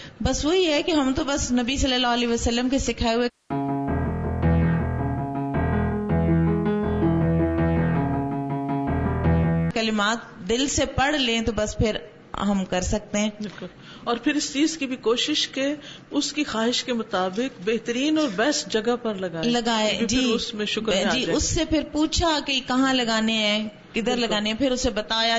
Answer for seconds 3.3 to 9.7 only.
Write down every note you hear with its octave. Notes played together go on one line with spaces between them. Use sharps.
C#3
C#3
E1
E1
E1
E2
E1
E1
C#3
C#3
C#3
E1
G#3
G#3
E2
E3
G#3
G#3
E1
E3
E2
E3
E2
E1
C#3
C#3
C#3
C#3
C#3
E1
G3
E2
E2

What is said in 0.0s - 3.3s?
بس وہی ہے کہ ہم تو بس نبی صلی اللہ علیہ وسلم کے سکھائے ہوئے